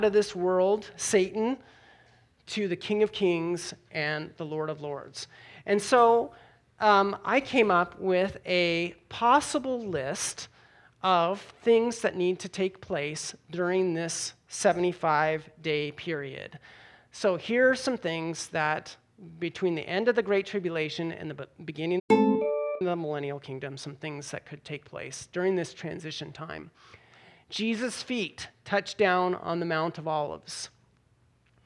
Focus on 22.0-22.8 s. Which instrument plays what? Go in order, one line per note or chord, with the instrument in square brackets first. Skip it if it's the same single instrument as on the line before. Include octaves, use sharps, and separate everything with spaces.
[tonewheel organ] G#3 A3 C4 [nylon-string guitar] A4
[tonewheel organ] D5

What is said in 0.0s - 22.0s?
of this world, Satan, to the King of Kings and the Lord of Lords. And so um, I came up with a possible list of things that need to take place during this 75 day period. So here are some things that between the end of the Great Tribulation and the beginning